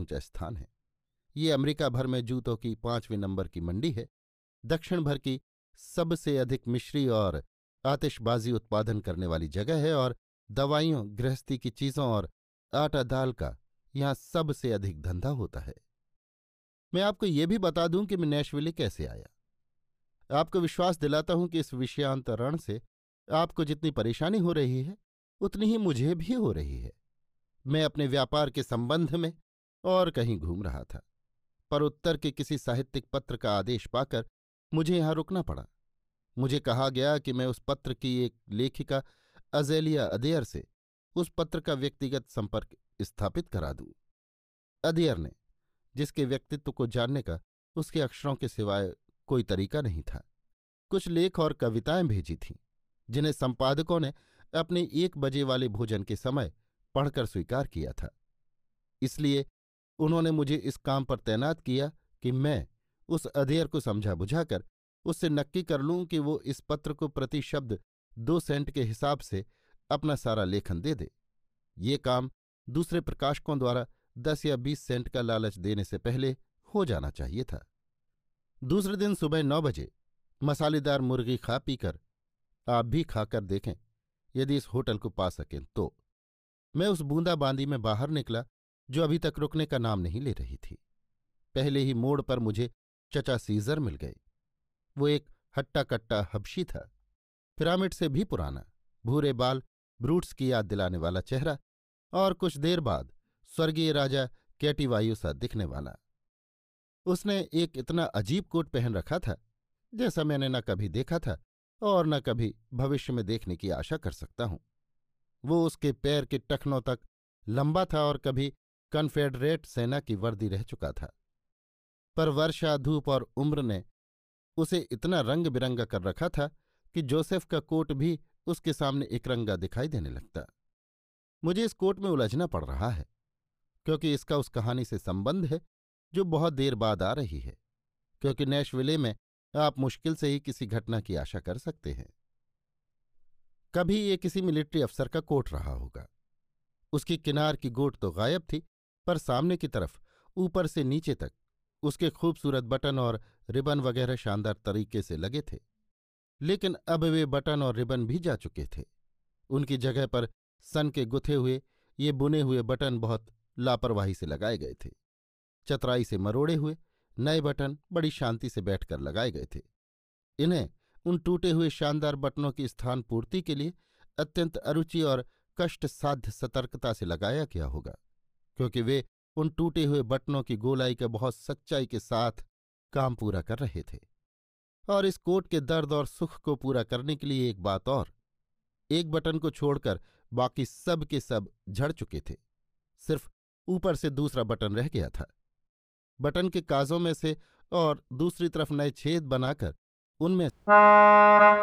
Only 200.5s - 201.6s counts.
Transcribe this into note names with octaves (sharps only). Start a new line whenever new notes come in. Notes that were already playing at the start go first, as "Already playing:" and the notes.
G#3
G#3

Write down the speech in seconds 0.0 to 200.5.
ऊँचा स्थान है। ये अमेरिका भर में जूतों की पाँचवें नंबर की मंडी है। दक्षिण भर की सबसे अधिक मिश्री और आतिशबाजी उत्पादन करने वाली जगह है और दवाइयों, गृहस्थी की चीज़ों और आटा दाल का यहाँ सबसे अधिक धंधा होता है। मैं आपको ये भी बता दूँ कि मैं नैशविले कैसे आया। आपको विश्वास दिलाता हूँ कि इस विषयांतरण से आपको जितनी परेशानी हो रही है, उतनी ही मुझे भी हो रही है। मैं अपने व्यापार के संबंध में और कहीं घूम रहा था, पर उत्तर के किसी साहित्यिक पत्र का आदेश पाकर मुझे यहाँ रुकना पड़ा। मुझे कहा गया कि मैं उस पत्र की एक लेखिका अजेलिया अदेयर से उस पत्र का व्यक्तिगत संपर्क स्थापित करा दूँ। अदेयर ने, जिसके व्यक्तित्व को जानने का उसके अक्षरों के सिवाय कोई तरीका नहीं था, कुछ लेख और कविताएँ भेजी थीं, जिन्हें संपादकों ने अपने एक बजे वाले भोजन के समय पढ़कर स्वीकार किया था। इसलिए उन्होंने मुझे इस काम पर तैनात किया कि मैं उस अधेयर को समझा बुझाकर उससे नक्की कर लूँ कि वो इस पत्र को प्रति शब्द दो सेंट के हिसाब से अपना सारा लेखन दे दे। ये काम दूसरे प्रकाशकों द्वारा दस या बीस सेंट का लालच देने से पहले हो जाना चाहिए था। दूसरे दिन सुबह नौ बजे मसालेदार मुर्गी खा पीकर आप भी खाकर देखें, यदि इस होटल को पा सकें तो। मैं उस बूंदाबांदी में बाहर निकला, जो अभी तक रुकने का नाम नहीं ले रही थी। पहले ही मोड़ पर मुझे चचा सीजर मिल गए। वो एक हट्टा कट्टा हबशी था। पिरामिड से भी पुराना, भूरे बाल, ब्रूट्स की याद दिलाने वाला चेहरा और कुछ देर बाद स्वर्गीय राजा कैटीवायु सा दिखने वाला। उसने एक इतना अजीब कोट पहन रखा था, जैसा मैंने न कभी देखा था और न कभी भविष्य में देखने की आशा कर सकता हूँ। वो उसके पैर के टखनों तक लंबा था और कभी कन्फेडरेट सेना की वर्दी रह चुका था। पर वर्षा, धूप और उम्र ने उसे इतना रंग बिरंगा कर रखा था कि जोसेफ का कोट भी उसके सामने एक रंगा दिखाई देने लगता। मुझे इस कोट में उलझना पड़ रहा है, क्योंकि इसका उस कहानी से संबंध है जो बहुत देर बाद आ रही है, क्योंकि नैशविले में आप मुश्किल से ही किसी घटना की आशा कर सकते हैं। कभी ये किसी मिलिट्री अफसर का कोट रहा होगा। उसकी किनार की गोट तो गायब थी, पर सामने की तरफ़, ऊपर से नीचे तक उसके खूबसूरत बटन और रिबन वगैरह शानदार तरीके से लगे थे। लेकिन अब वे बटन और रिबन भी जा चुके थे। उनकी जगह पर सन के गुथे हुए, ये बुने हुए बटन बहुत लापरवाही से लगाए गए थे। चतराई से मरोड़े हुए, नए बटन बड़ी शांति से बैठकर लगाए गए थे। इन्हें उन टूटे हुए शानदार बटनों की स्थान पूर्ति के लिए अत्यंत अरुचि और कष्ट साध्य सतर्कता से लगाया गया होगा, क्योंकि वे उन टूटे हुए बटनों की गोलाई का बहुत सच्चाई के साथ काम पूरा कर रहे थे। और इस कोट के दर्द और सुख को पूरा करने के लिए एक बात और। एक बटन को छोड़कर बाकी सब के सब झड़ चुके थे। सिर्फ़ ऊपर से दूसरा बटन रह गया था। बटन के काजों में से और दूसरी तरफ़ नए छेद बनाकर उनमें